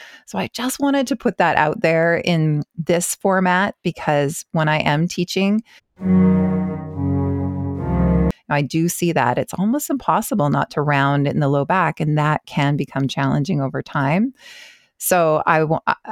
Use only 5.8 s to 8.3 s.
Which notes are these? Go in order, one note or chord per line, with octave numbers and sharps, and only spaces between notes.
F#2 D#3 F#3
F#2 C#3
C#2 C3 D#3 F3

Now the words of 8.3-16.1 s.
I do see that it's almost impossible not to round in the low back, and that can become challenging over time. So I want,